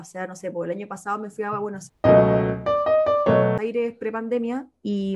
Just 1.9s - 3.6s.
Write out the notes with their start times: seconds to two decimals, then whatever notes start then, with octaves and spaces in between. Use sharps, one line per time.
2.04 C#2 B2 F#3 A3 D#5
2.66 D5
2.86 D#5
3.06 D5
3.26 B2 F#3 A3 C#5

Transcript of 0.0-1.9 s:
O sea, no sé, pues el año pasado me fui a Buenos